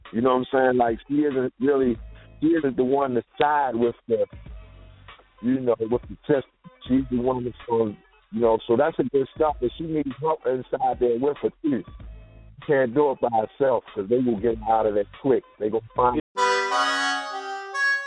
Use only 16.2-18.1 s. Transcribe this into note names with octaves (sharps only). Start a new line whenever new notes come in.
G3 B3 B4
C#4 D#5 F#5
G4
C#5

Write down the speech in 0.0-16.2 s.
You know what I'm saying? Like she isn't really, she isn't the one to side with the, you know, with the test. She's the one that's going, you know. So that's a good stuff. But she needs help inside there with her too. She can't do it by herself because they will get out of there quick. They gonna find